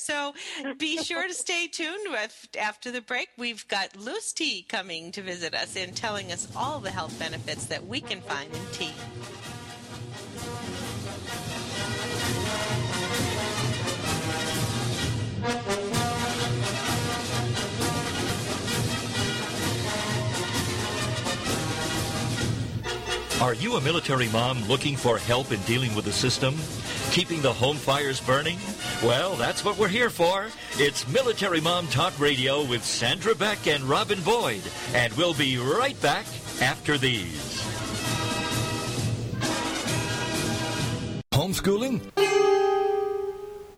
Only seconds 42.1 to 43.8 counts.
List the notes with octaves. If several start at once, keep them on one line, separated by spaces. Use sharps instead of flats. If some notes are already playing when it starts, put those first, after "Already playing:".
G4 G#4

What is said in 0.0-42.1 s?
So be sure to stay tuned with after the break. We've got Luhse Tea coming to visit us and telling us all the health benefits that we can find in tea. Are you a military mom looking for help in dealing with the system? Keeping the home fires burning? Well, that's what we're here for. It's Military Mom Talk Radio with Sandra Beck and Robin Boyd. And we'll be right back after these. Homeschooling?